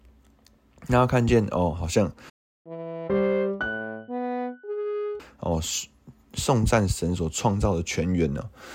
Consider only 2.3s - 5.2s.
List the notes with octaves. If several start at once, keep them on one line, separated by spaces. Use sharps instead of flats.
E3
G3 C5
A2 F#6
B3
G#4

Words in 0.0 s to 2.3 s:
然后看见哦，好像